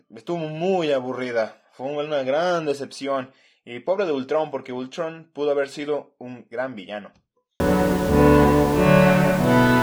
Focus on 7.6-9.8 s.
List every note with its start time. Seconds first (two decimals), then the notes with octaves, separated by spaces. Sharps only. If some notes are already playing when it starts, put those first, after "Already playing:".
Already playing: E2 D3 F#3 B3
8.07 D2 D3 B3
8.73 D3 F#3 A3
9.40 B2 B3 E4 A4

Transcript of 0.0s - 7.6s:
Estuvo muy aburrida. Fue una gran decepción. Y pobre de Ultron, porque Ultron pudo haber sido un gran villano.